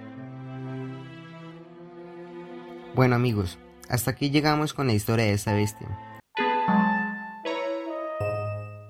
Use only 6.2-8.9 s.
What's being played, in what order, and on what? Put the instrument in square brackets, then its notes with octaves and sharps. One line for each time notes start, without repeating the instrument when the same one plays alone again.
[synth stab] B3 G#4 B4 [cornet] A5
[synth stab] F#3 G#3
[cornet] E4 [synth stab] B4 C#5 A#5
[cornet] D#5
[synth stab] G#2 E7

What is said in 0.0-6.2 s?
Bueno amigos, hasta aquí llegamos con la historia de esta bestia,